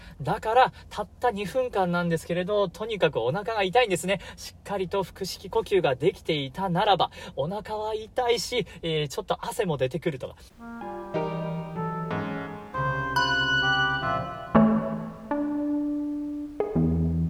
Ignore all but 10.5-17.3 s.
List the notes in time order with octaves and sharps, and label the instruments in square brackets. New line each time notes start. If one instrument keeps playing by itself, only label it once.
[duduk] A#3
[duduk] G3 [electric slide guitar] F4 G#5
[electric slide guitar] E3 [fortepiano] D#4 G4 A#4
[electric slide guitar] E3 F#3 [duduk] A4
[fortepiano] G#2 [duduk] C#4
[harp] C2 C#3 [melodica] C5
[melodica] F4 [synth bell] B5 [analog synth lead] F#6
[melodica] G4
[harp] A#2 F3 [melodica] F4 E5
[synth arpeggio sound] E3 A3 C#5
[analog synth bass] D4
[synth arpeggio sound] G#4
[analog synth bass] E2